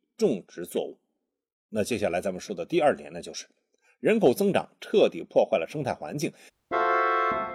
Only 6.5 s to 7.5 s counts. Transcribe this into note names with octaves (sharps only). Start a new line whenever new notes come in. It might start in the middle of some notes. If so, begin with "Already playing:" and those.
F4 F#4 A4 C5 E5 F5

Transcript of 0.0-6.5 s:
种植作物。那接下来咱们说的第二点呢，就是人口增长彻底破坏了生态环境，